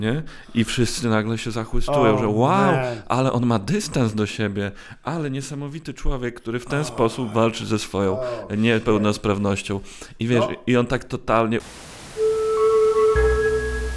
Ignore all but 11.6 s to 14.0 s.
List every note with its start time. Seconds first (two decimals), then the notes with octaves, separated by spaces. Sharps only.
12.17 A4
12.57 C#6
13.15 B1 G#6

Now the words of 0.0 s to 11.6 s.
nie? I wszyscy nagle się zachłystują, O, że wow, man. ale on ma dystans do siebie, ale niesamowity człowiek, który w ten O. sposób walczy ze swoją O, niepełnosprawnością. I wiesz, No. i on tak totalnie